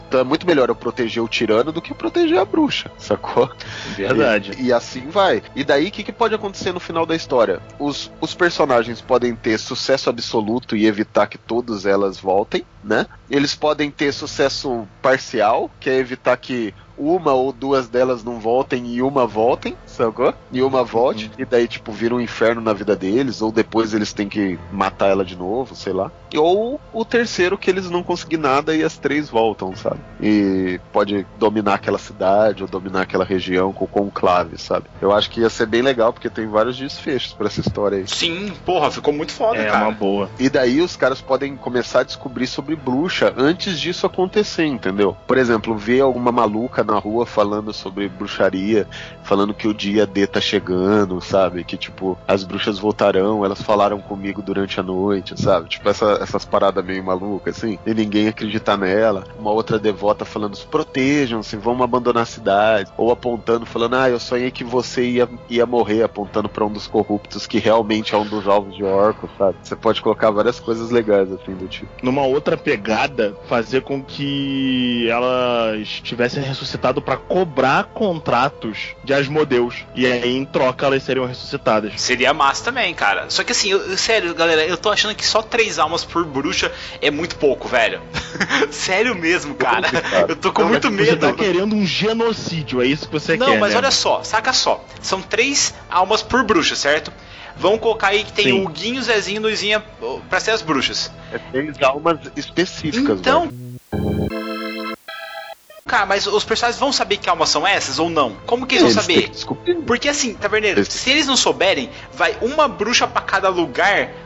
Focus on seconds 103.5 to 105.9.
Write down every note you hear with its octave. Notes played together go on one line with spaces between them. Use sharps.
B2
E2 G#2 D3 F3 G#3 G5
A3 E4 C5 C6 E6
E5 G5 G#5
D#5